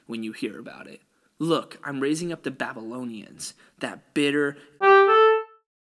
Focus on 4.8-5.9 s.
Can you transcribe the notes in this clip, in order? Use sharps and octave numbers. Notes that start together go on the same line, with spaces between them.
G4
A4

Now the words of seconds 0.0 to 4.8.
when you hear about it. Look, I'm raising up the Babylonians, that bitter